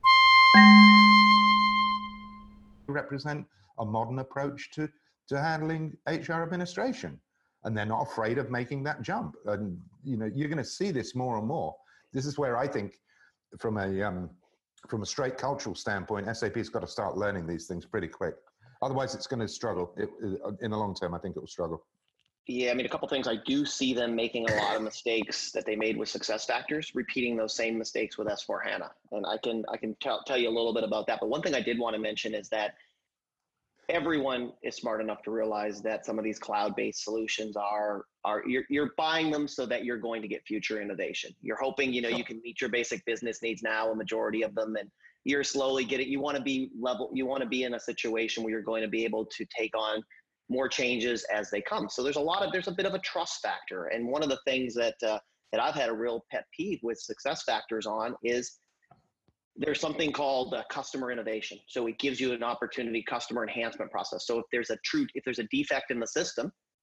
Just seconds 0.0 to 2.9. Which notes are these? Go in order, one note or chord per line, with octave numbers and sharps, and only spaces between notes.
C6
G#3 A#6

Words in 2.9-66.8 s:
represent a modern approach to to handling HR administration, and they're not afraid of making that jump. And you know you're going to see this more and more. This is where I think, from a um, from a straight cultural standpoint, SAP's got to start learning these things pretty quick. Otherwise, it's going to struggle. It, uh, in the long term, I think it will struggle. Yeah, I mean, a couple things. I do see them making a lot of mistakes that they made with SuccessFactors, repeating those same mistakes with S4 HANA. And I can I can tell, tell you a little bit about that. But one thing I did want to mention is that everyone is smart enough to realize that some of these cloud-based solutions are are you're, you're buying them so that you're going to get future innovation. You're hoping you know you can meet your basic business needs now a majority of them and you're slowly getting you want to be level you want to be in a situation where you're going to be able to take on more changes as they come. So there's a lot of there's a bit of a trust factor and one of the things that uh, that i've had a real pet peeve with SuccessFactors on is there's something called uh, customer innovation so it gives you an opportunity customer enhancement process so if there's a true if there's a defect in the system